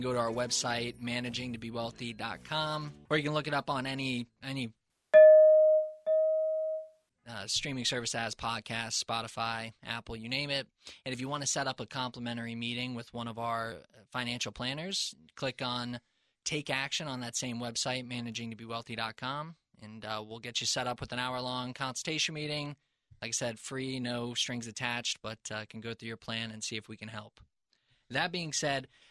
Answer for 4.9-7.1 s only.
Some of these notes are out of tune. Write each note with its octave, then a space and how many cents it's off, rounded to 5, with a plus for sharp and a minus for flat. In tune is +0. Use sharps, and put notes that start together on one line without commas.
D#5 +0
D#5 +25